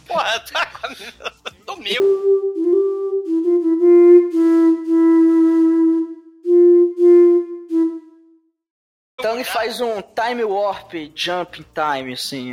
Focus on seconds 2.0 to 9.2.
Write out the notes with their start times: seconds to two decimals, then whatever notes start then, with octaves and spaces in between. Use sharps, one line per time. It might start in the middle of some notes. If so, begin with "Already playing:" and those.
Already playing: G4
2.55 E4
2.64 F4
2.72 G4
3.25 E4
3.43 F4
3.60 E4
3.79 F4
4.31 E4
4.85 E4
6.45 F4
6.98 F4
7.70 E4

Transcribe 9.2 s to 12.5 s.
Então ele faz um time warp jump in time, assim.